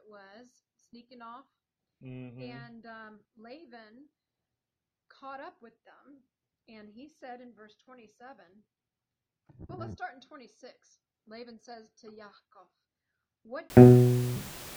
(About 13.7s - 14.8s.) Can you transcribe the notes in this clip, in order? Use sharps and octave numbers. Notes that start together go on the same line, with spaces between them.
B2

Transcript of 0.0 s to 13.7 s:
was, sneaking off, hmm and um, Laban caught up with them, and he said in verse 27. Well, let's start in 26. Laban says to Yaakov, What